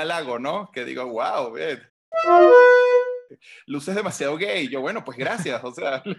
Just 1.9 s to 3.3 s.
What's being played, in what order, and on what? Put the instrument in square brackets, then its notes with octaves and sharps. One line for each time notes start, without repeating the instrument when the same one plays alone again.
[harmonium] E5
F4
D#5
B4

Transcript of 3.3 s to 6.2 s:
luces demasiado gay, yo, bueno, pues gracias, o sea.